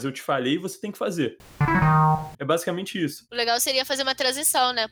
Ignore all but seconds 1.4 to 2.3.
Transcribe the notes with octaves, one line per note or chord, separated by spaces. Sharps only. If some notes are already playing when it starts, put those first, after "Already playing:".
D3
E4
F#3
D#3